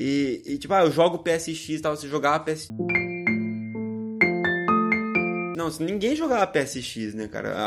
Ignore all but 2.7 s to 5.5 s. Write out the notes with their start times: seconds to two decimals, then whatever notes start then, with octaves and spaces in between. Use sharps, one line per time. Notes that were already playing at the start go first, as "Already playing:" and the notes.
Already playing: A2
2.79 F3
2.89 D7
2.95 C7
3.27 A2 C7
3.75 A3
4.21 F3 C7
4.45 A6
4.68 A3 D#6
4.92 C7
5.15 F3 D7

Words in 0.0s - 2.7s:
E, e, tipo, ah, eu jogo PSX e tal, você jogava PSX.